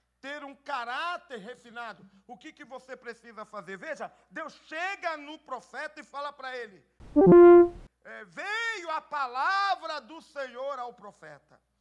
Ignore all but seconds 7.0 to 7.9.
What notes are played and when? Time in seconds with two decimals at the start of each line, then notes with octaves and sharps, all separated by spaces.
7.16 D4
7.21 G4
7.26 F3
7.32 F4